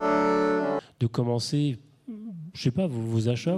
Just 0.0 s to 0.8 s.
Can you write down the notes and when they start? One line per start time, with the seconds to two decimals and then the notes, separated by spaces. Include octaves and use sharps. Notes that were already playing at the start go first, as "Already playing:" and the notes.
Already playing: F#3 A3 D4 A4
0.59 D3 G3 C#4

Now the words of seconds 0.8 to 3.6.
de commencer, je sais pas, vos, vos achats.